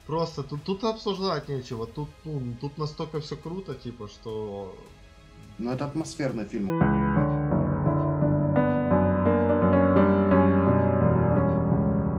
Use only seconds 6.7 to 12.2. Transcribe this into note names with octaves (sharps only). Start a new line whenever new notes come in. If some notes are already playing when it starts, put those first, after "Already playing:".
Already playing: E3 B4
C#2
D3 C#5
F#1
D3 E4
G1 D4
B3 D4
F#2 D4
A#3 D4
D4
F#2
C#4
G3 D4
F#2 C#4
B2 D4
E1
D4
G3 C#4
C#2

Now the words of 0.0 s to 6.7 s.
Просто тут, тут обсуждать нечего. Тут, ну, тут настолько все круто, типа, что ну, это атмосферный фильм.